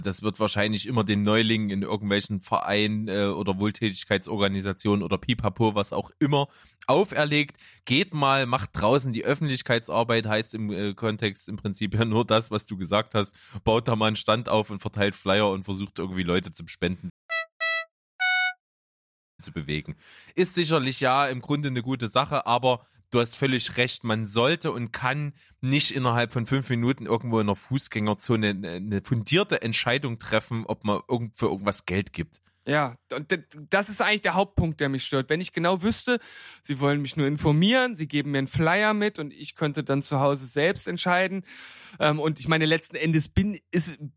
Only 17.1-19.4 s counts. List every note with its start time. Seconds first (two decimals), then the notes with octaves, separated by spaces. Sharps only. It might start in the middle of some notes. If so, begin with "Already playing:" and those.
17.31 E5
17.61 E5
18.21 F#5